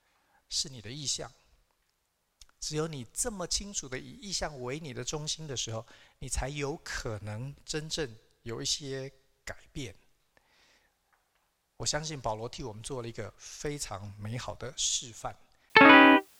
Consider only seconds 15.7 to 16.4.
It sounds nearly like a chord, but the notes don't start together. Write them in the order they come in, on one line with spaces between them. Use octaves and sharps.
A4 C#4 D#4 B4 G4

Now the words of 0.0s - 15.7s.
是你的意向。只有你这么清楚的以意向为你的中心的时候，你才有可能真正有一些改变我相信保罗替我们做了一个非常美好的示范，